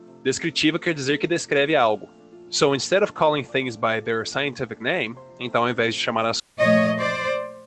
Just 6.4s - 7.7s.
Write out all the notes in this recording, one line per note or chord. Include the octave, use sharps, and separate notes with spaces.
A#2 F3 A3 C#5 D#5
C5 D5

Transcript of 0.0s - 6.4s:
Descritiva quer dizer que descreve algo. So instead of calling things by their scientific name, então ao invés de chamar as